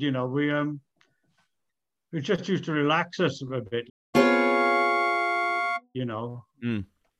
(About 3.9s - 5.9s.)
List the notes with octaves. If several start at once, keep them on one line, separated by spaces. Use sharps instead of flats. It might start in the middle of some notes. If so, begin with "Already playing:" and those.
B3 C4 F4 G#4 C#5 F5 G5 C#6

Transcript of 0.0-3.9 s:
You know, we um, we just used to relax us a bit.